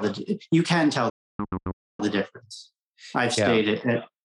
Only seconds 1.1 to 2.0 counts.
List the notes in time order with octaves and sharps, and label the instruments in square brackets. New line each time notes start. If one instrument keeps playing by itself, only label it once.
[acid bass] G#2
F#2
F#2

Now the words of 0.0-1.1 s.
the you can tell